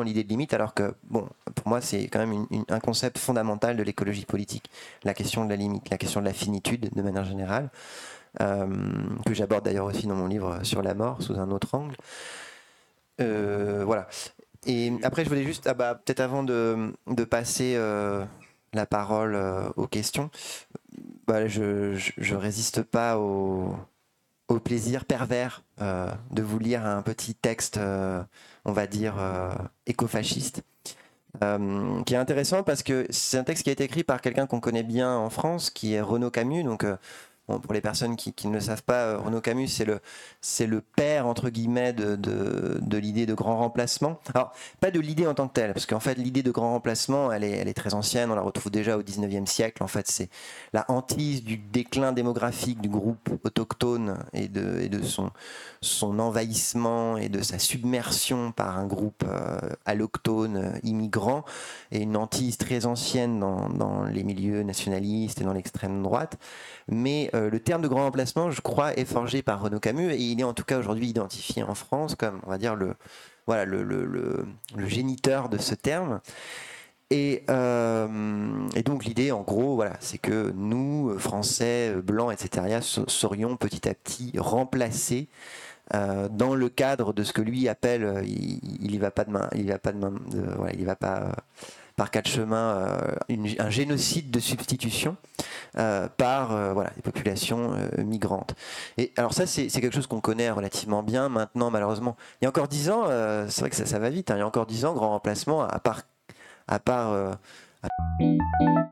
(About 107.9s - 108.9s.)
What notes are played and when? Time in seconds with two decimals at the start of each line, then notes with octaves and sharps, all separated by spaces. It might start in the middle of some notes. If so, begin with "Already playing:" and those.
Already playing: F#5
107.99 E2
108.20 E3 B3 D4
108.40 E2 A5
108.53 F#5
108.60 E3 B3 D4
108.67 A5
108.76 E5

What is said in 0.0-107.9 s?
l'idée de limite, alors que, bon, pour moi, c'est quand même un concept fondamental de l'écologie politique. La question de la limite, la question de la finitude, de manière générale, euh, que j'aborde d'ailleurs aussi dans mon livre sur la mort, sous un autre angle. voilà. Et après, je voulais juste, ah bah, peut-être avant de, de passer la parole aux questions, bah, je, je, résiste pas au au plaisir pervers euh, de vous lire un petit texte, euh, on va dire, euh, écofasciste, qui est intéressant parce que c'est un texte qui a été écrit par quelqu'un qu'on connaît bien en France, qui est Renaud Camus, donc pour les personnes qui, ne le savent pas, Renaud Camus, c'est le, c'est le père, entre guillemets, de, de, l'idée de grand remplacement. Alors, pas de l'idée en tant que telle, parce qu'en fait, l'idée de grand remplacement, elle est, elle est très ancienne, on la retrouve déjà au 19e siècle. En fait, c'est la hantise du déclin démographique du groupe autochtone et de, et de son, son envahissement et de sa submersion par un groupe euh, alloctone euh, immigrant, et une hantise très ancienne dans, dans les milieux nationalistes et dans l'extrême droite. Mais euh, le terme de grand remplacement, je crois, est forgé par Renaud Camus il est en tout cas aujourd'hui identifié en France comme, on va dire, le, voilà, le, le, le, géniteur de ce terme. Et, euh, et, donc l'idée, en gros, voilà, c'est que nous, Français, Blancs, etc., serions petit à petit remplacés euh, dans le cadre de ce que lui appelle, il, il va pas de main, il va pas voilà, il va pas par quatre chemins euh, un génocide de substitution euh, par euh, voilà, des populations migrantes. Et alors ça, c'est quelque chose qu'on connaît relativement bien maintenant, malheureusement. Il y a encore dix ans, c'est vrai que ça, ça va vite, hein, il y a encore dix ans, grand remplacement, à part, à part à